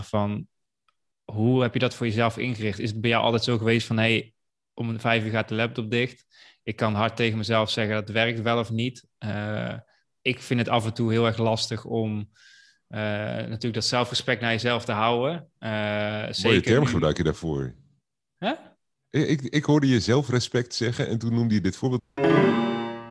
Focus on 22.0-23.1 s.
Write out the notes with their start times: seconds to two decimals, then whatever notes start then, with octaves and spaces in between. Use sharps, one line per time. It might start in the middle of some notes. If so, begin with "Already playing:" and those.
22.17 C#3
22.24 E3
22.30 D3
22.36 G3
22.42 A#2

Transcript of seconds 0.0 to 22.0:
Van hoe heb je dat voor jezelf ingericht? Is het bij jou altijd zo geweest van... Hey, om vijf uur gaat de laptop dicht ik kan hard tegen mezelf zeggen dat het werkt wel of niet. Uh, ik vind het af en toe heel erg lastig om uh, natuurlijk dat zelfrespect naar jezelf te houden. Uh, Mooie term gebruik je daarvoor. Huh? Ik, ik hoorde je zelfrespect zeggen en toen noemde je dit voorbeeld.